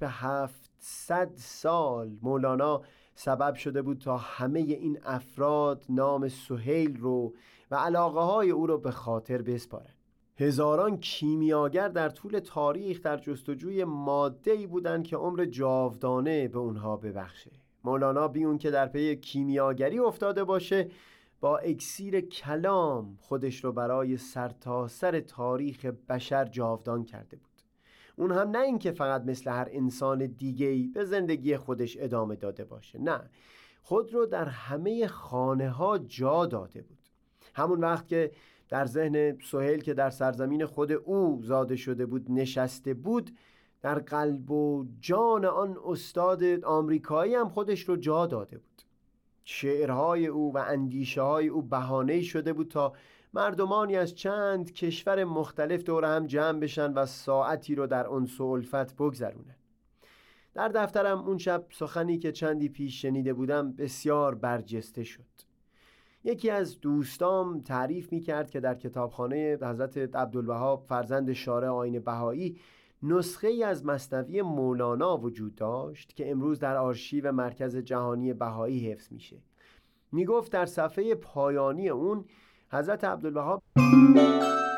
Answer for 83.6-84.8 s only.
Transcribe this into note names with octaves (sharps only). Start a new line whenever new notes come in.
C#3 B3 C5 C6 D6 D#7
C4 C#4
F#4 A4 D5 E5 F#5
F#5 E6 G6